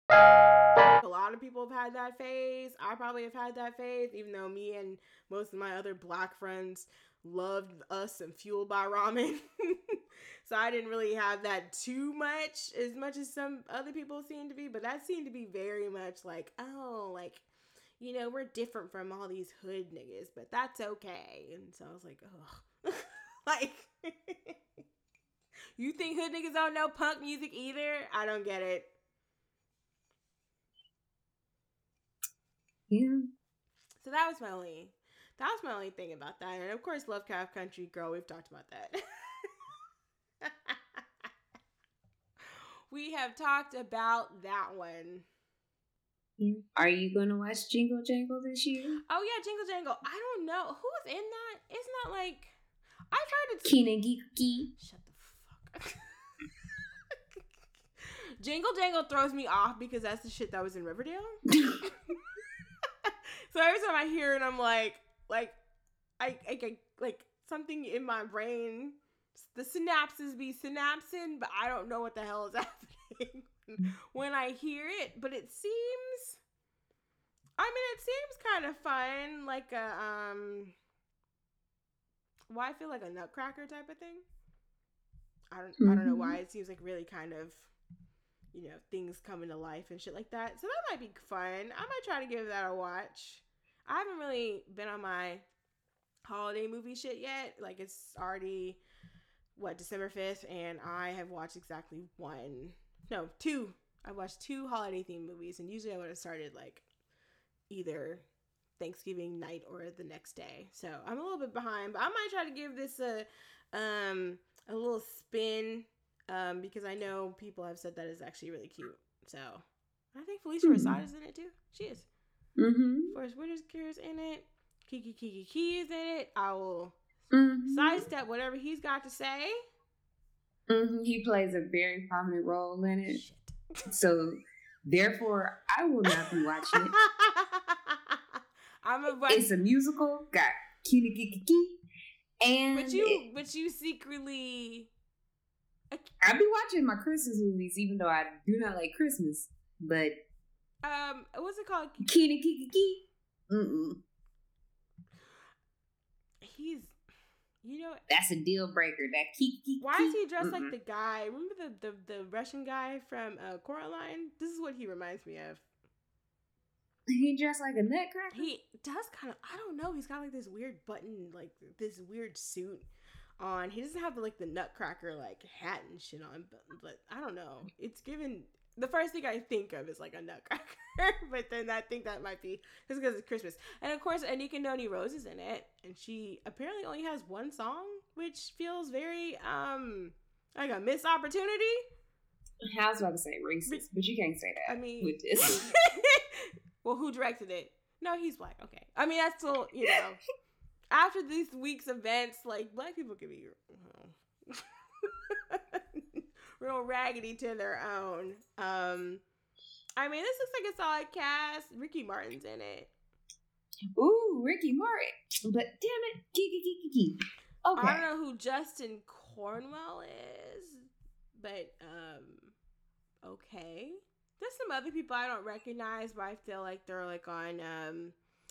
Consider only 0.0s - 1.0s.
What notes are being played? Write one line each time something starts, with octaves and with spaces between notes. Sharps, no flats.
D#5 F5 G#5
A#4 D5 G#5 B5